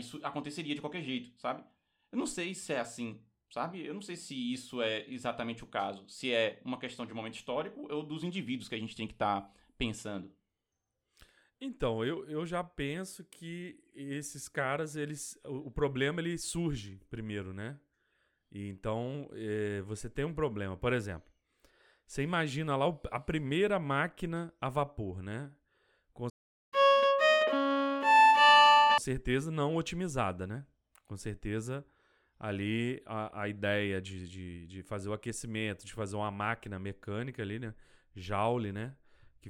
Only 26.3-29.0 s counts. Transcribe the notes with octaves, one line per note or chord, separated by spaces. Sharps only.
C#5
D#5
C#4
A5
D5 A5